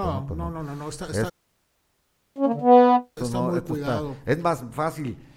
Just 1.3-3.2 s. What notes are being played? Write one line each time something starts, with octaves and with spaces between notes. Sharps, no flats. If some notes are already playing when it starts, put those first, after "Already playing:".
C#4
A#3
D3
B3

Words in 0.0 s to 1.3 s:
No, pues no, no, no, no, está,